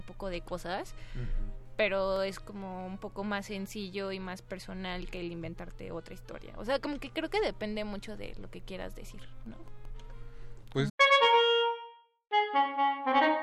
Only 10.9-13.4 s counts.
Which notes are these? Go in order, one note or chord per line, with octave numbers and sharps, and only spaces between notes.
C#5
C#5
A#4
A#4
G#4
C#4
C#4
C4
C#4
D#4